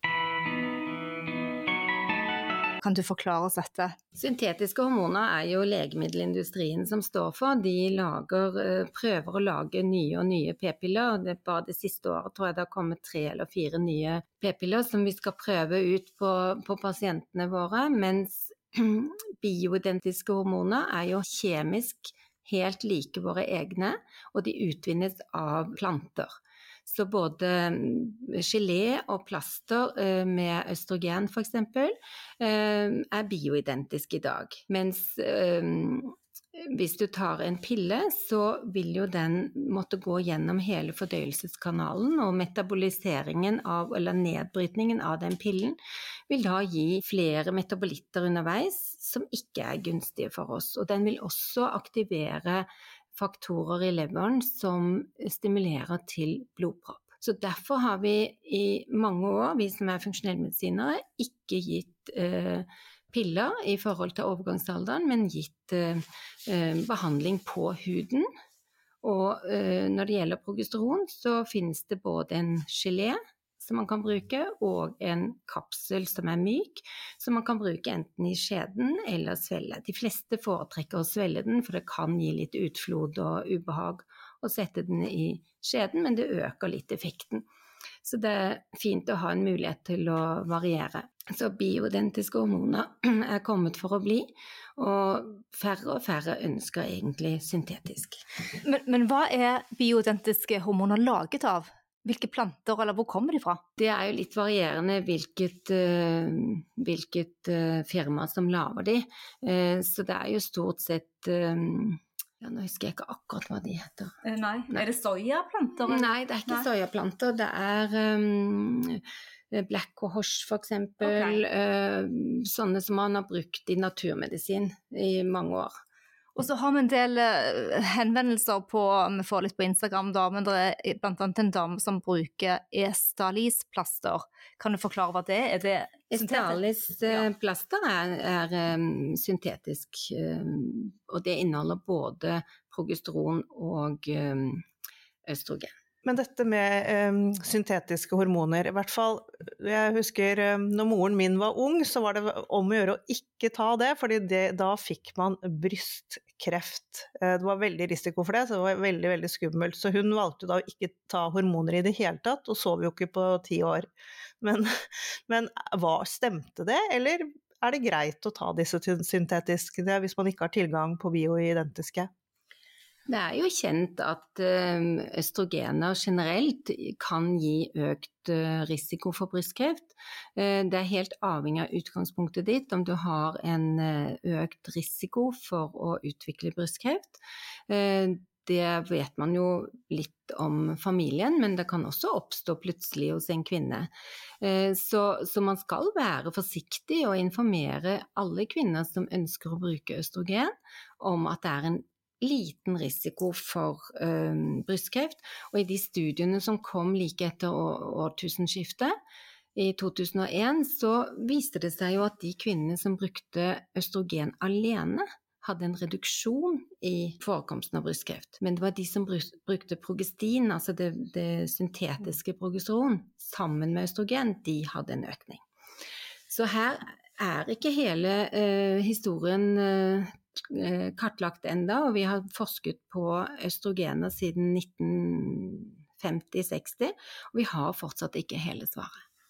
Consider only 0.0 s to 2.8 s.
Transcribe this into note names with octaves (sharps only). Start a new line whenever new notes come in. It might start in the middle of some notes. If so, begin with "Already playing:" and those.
E3 B5
B3 D#4
E3
B3 D#4
F#3 C#6
B5
A3 D#4 A5
F#5
F#3 E5
A5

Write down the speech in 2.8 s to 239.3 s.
Kan du forklare oss dette? Syntetiske hormoner er jo legemiddelindustrien som står for. De lager, eh, prøver å lage nye og nye p-piller. og Bare det siste året tror jeg det har kommet tre eller fire nye p-piller som vi skal prøve ut på, på pasientene våre. Mens bioidentiske hormoner er jo kjemisk helt like våre egne, og de utvinnes av planter. Så både mm, gelé og plaster eh, med østrogen f.eks. Eh, er bioidentisk i dag. Mens eh, hvis du tar en pille, så vil jo den måtte gå gjennom hele fordøyelseskanalen, og metaboliseringen av, eller nedbrytningen av den pillen vil da gi flere metabolitter underveis som ikke er gunstige for oss. Og den vil også aktivere faktorer i leveren som stimulerer til blodpropp. Så derfor har vi i mange år, vi som er funksjonellmedisinere, ikke gitt eh, piller i forhold til overgangsalderen, men gitt eh, eh behandling på huden. Og eh, når det gjelder progesteron, så finnes det både en gelé som man kan bruke, og en kapsel som er myk, som man kan bruke enten i skjeden eller svelle. De fleste foretrekker å svelle den, for det kan gi litt utflod og ubehag å sette den i skjeden, men det øker litt effekten. Så det er fint å ha en mulighet til å variere. Så bioidentiske hormoner er kommet for å bli, og færre og færre ønsker egentlig syntetisk. Men, men hva er bioidentiske hormoner laget av? Hvilke planter, eller hvor kommer de fra? Det er jo litt varierende hvilket, uh, hvilket uh, firma som lager de. Uh, så det er jo stort sett ja, Nå husker jeg ikke akkurat hva de heter. Nei. nei. Er det soyaplanter? Nei, det er ikke soyaplanter. Det er um, Black Cohosh f.eks. Okay. sånne som man har brukt i naturmedisin i mange år. Og så har vi en del eh, henvendelser på Vi får litt på Instagram, da, men det er bl.a. en dame som bruker Estalis-plaster. Kan du forklare hva det er? det Estalis-plaster er, er um, syntetisk, um, og det inneholder både progesteron og um, østrogen. Men dette med um, syntetiske hormoner, i hvert fall Jeg husker um, når moren min var ung, så var det om å gjøre å ikke ta det, fordi da fikk man brystkreft. Uh, det var veldig risiko for det, så det var veldig, veldig skummelt. Så hun valgte da å ikke ta hormoner i det hele tatt, og sov jo ikke på ti år. Men, men hva, stemte det, eller er det greit å ta disse syntetiske hvis man ikke har tilgang på bioidentiske? Det er jo kjent at østrogener generelt kan gi økt risiko for brystkreft. Det er helt avhengig av utgangspunktet ditt om du har en økt risiko for å utvikle brystkreft. Det vet man jo litt om familien, men det kan også oppstå plutselig hos en kvinne. Så, så man skal være forsiktig og informere alle kvinner som ønsker å bruke østrogen, om at det er en liten risiko for um, brystkreft. Og i de studiene som kom like etter årtusenskiftet, i 2001, så viste det seg jo at de kvinnene som brukte østrogen alene, hadde en reduksjon i forekomsten av brystkreft. Men det var de som brukte progestin, altså det, det syntetiske progesteron, sammen med østrogen, de hadde en økning. Så her er ikke hele eh, historien Eh, kartlagt enda, og vi har forsket på østrogener siden 1950-60, og vi har fortsatt ikke hele svaret.